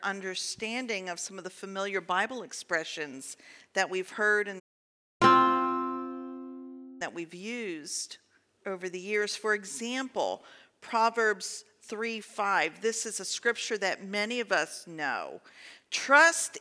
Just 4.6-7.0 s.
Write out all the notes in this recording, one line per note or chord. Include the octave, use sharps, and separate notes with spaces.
C4 F4